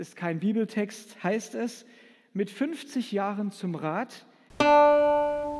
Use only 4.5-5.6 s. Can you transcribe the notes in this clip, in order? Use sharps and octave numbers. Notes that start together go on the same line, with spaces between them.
D4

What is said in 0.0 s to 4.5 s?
ist kein Bibeltext, heißt es, mit 50 Jahren zum Rat,